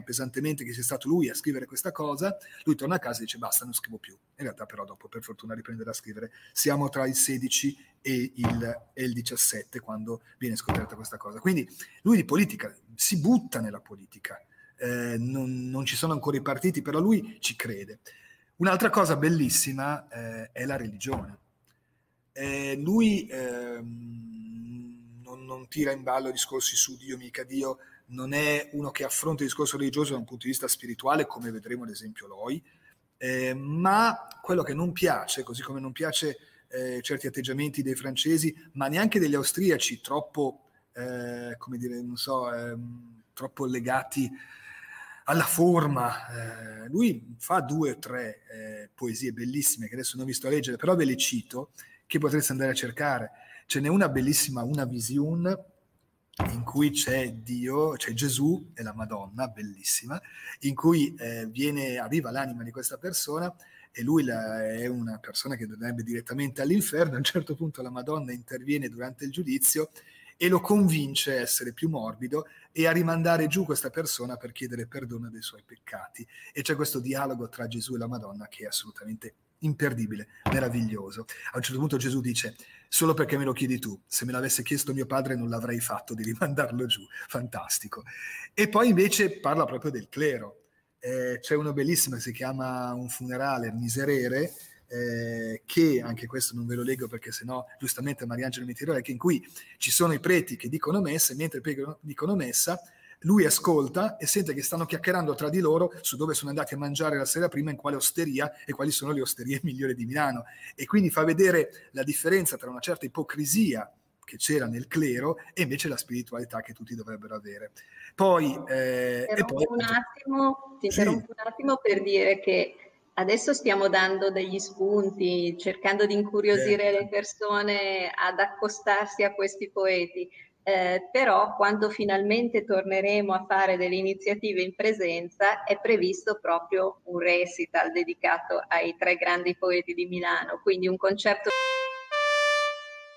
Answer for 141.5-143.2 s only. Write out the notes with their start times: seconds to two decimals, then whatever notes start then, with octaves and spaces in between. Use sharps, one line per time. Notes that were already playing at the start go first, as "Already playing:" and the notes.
Already playing: C5
142.12 D5